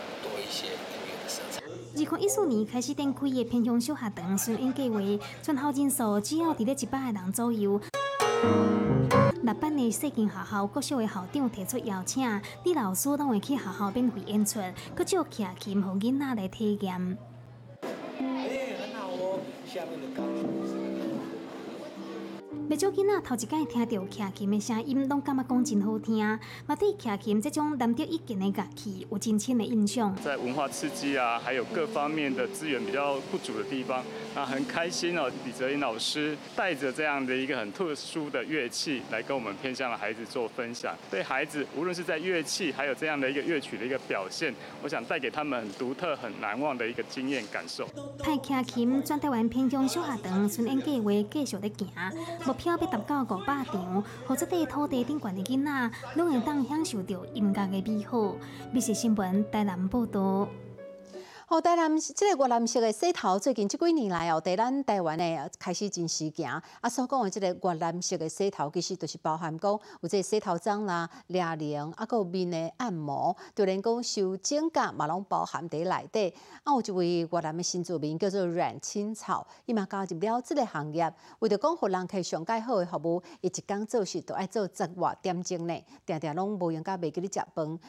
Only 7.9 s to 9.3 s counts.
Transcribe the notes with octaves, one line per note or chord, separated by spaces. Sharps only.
C#5
A#2 G#4 A#4 F#5
G#2 A#3 E4
D#2 C3
G#1 C3 C#5 B5 C6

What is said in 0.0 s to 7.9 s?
多一些音乐的色彩。二零一四年开始展开的偏乡小学堂顺应计划，全校人数只要伫咧一百个人左右。